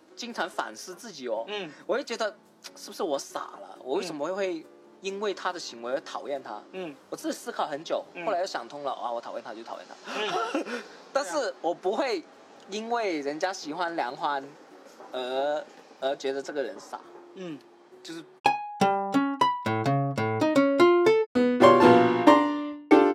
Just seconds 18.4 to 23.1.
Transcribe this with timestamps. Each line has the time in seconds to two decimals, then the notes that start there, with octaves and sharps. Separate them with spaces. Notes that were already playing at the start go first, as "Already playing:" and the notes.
18.46 G#5
18.81 G3
19.14 C#4
19.41 B5
19.66 A2
19.86 C#3
20.18 A2
20.41 D#4
20.56 C#4
20.80 F4
21.06 A4
21.35 B3
21.60 B2 F4 G4 C#5 D5 C6
21.80 A#1 B2 B3 F4 A5
22.27 D4 D5 A#5 C6
22.91 D4 F4 G4 A4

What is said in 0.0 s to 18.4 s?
经常反思自己哦，嗯。我会觉得是不是我傻了？我为什么会因为他的行为而讨厌他？嗯。我自己思考很久，嗯。后来又想通了，啊，我讨厌他就讨厌他，嗯， 但是我不会因为人家喜欢梁欢而而觉得这个人傻，嗯就是